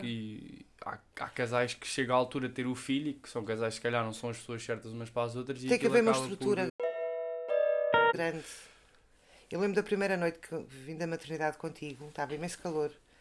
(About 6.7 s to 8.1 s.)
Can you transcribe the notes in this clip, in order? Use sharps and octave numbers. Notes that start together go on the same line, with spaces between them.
B4 E5
B4 D5 D#5
A#4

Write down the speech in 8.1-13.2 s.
grande. Eu lembro da primeira noite que vim da maternidade contigo, estava imenso calor.